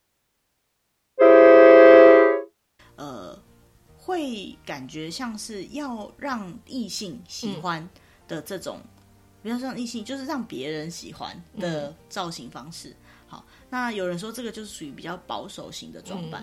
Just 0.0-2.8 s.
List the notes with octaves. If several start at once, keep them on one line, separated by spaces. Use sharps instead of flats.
E4 G4 G#4 C5 C#5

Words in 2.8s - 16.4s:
呃，会感觉像是要让异性喜欢的这种，比较让异性就是让别人喜欢的造型方式。好，那有人说这个就是属于比较保守型的装扮。